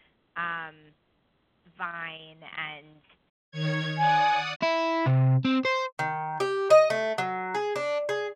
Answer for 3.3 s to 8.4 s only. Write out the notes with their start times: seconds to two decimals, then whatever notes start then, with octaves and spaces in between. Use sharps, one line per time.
3.51 D#3 C#5 G#6
3.97 D5 F#5 G#5 D#6
4.62 E4
5.07 C3
5.45 C4
5.65 C5
5.99 D#3
6.40 G4
6.70 D#5
6.90 A3
7.18 F#3
7.54 G#4
7.76 D4
8.09 G#4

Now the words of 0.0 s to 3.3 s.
um, Vine and